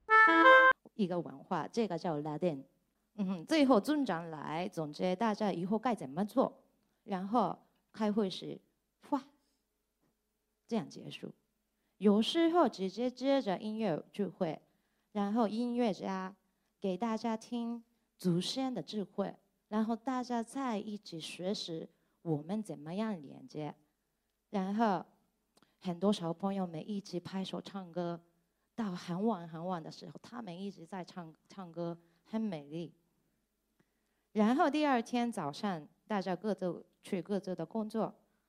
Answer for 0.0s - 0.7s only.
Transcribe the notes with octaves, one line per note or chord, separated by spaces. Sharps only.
A4
E4
C5